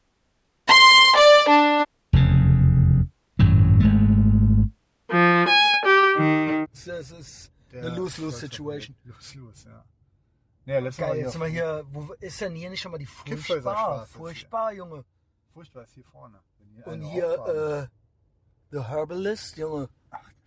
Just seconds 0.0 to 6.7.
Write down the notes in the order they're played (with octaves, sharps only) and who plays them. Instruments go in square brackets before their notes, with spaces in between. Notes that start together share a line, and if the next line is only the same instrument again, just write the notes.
[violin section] C6
D5
D4
[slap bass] F1 E2 C#3
G#1 F#2 A2 F#3
G#1 G#3 A3
[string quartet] F3
G#5
G4
D#3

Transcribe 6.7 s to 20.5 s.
der, es ist, eine Lose-Lose-Situation. Lose-lose, ja. Ja, letztes Geil, Mal jetzt hier, sind wir hier, wo ist denn hier nicht schon mal die Furchtbar? Furchtbar, Junge. furchtbar ist hier vorne. Hier Und hier, äh, The Herbalist, Junge.